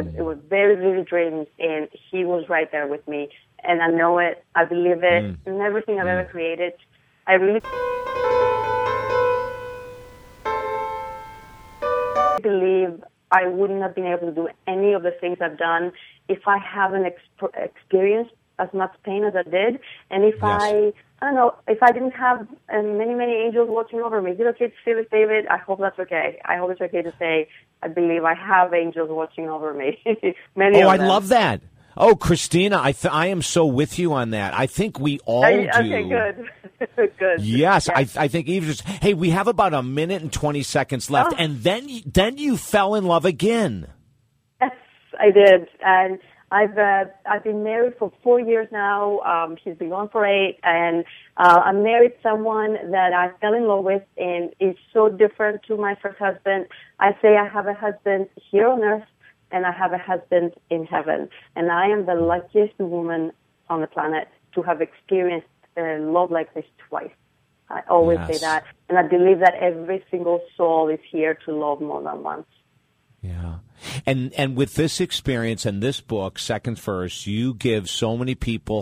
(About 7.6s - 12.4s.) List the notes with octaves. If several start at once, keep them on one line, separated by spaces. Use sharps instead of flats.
C5
B4
C5
B4
A4
B4
A4
B4
A4 C5
B4
A4 C5
B4 D5
D5 F#5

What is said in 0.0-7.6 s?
a, mm. it was very vivid dreams, and he was right there with me, and I know it, I believe it, mm. in everything I've mm. ever created. I really